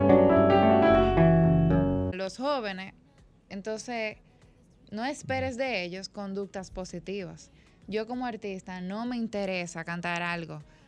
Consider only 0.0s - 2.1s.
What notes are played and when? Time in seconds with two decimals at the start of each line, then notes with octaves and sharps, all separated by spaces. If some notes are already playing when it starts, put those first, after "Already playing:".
Already playing: G2 A3 B3 C#4
0.09 F#3 D4
0.29 E4
0.36 G2
0.50 G4
0.63 A3
0.70 F#4
0.82 E4
0.90 F#1 F#4
1.17 E3
1.44 F#1
1.70 F#2